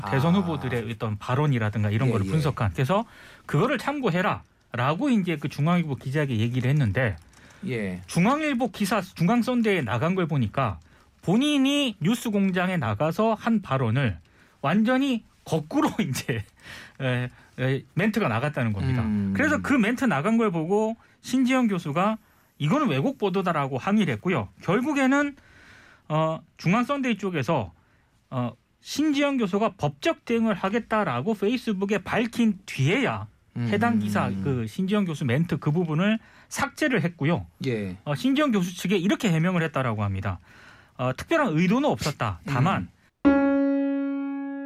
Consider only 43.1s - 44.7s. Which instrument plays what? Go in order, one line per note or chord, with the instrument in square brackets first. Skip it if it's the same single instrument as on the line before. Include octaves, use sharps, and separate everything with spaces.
[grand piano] C#4